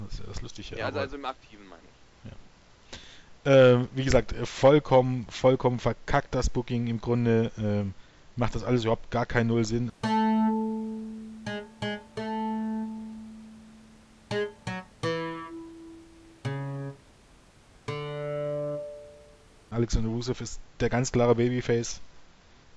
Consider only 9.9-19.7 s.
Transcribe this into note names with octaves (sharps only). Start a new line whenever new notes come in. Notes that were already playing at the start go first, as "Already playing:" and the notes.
A3
G#3
G#3
A3
G#3
F#3
E3
C#3
D3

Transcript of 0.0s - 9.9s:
Das ist das Lustige. Ja, also, also im Aktiven, meine ich. Äh, wie gesagt, äh, vollkommen, vollkommen verkackt das Booking im Grunde. ähm, macht das alles überhaupt gar keinen Null Sinn.